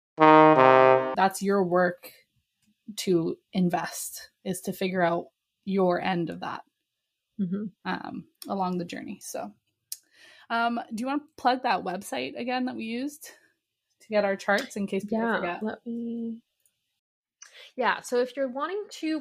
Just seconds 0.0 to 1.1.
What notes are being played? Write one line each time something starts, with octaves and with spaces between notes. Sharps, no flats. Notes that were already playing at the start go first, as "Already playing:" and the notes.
D#3
C3